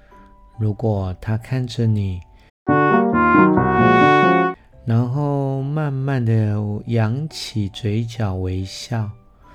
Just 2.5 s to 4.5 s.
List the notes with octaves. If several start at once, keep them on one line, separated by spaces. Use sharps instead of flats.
D3 F#4
G3 A#3
D#2 F4
D#3 F#3
C2 F#4
A#2 F3 G#3
D3
F3 G#3 C#4 F4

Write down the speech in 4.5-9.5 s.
然后慢慢的扬起嘴角微笑，